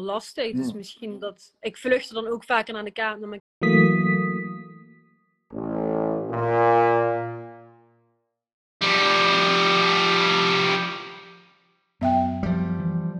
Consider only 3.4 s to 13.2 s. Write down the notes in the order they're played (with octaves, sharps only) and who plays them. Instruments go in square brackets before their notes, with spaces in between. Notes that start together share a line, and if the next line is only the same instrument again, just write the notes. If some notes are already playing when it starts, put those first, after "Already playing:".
[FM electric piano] E3 F#3 A3 A#3 D#6 B6
[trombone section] A1
A#2
[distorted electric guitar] F3 G3
[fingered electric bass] F#2 [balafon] B3 E5 G5
[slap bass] F3 G3
[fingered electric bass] E3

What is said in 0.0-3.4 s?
lastig. Dus Hmm. misschien dat... Ik vluchtte dan ook vaker naar, de ka- naar mijn